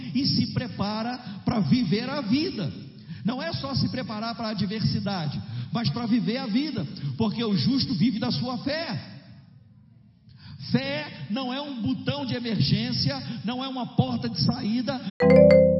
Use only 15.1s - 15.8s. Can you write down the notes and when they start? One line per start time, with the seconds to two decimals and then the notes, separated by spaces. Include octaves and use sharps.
15.20 F2 E3 G3 C4 B4
15.30 C5
15.36 D5
15.51 C5